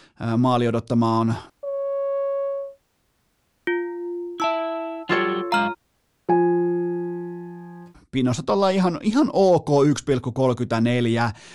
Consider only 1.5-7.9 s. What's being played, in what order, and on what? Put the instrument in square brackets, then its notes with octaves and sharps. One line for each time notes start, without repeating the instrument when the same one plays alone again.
[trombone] C#5
[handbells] F4
[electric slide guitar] E4 E5 [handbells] A5 E6
[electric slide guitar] F#3 G3 G4 [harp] F4 A4 C#5
[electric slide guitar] F#2 G#3 F5 [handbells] A#5 F6
[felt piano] F3 G#5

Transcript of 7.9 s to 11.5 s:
Pinnossa ollaan ihan, ihan ok 1,34,